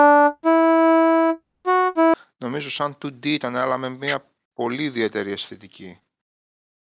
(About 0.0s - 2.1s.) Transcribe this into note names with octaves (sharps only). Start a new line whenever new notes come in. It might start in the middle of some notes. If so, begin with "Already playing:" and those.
Already playing: D4
E4
F#4
E4